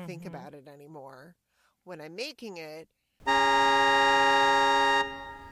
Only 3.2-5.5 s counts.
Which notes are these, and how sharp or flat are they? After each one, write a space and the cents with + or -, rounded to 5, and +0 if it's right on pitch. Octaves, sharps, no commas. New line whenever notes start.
C#4 +0 G#4 -30 A#5 +0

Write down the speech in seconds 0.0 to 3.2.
think about it anymore. When I'm making it,